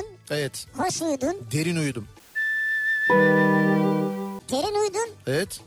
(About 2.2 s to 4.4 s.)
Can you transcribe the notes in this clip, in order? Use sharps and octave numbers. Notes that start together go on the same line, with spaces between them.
A6
D#3 G3 G4 B4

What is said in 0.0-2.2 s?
uyudun. Evet. Hoş uyudun. Derin uyudum.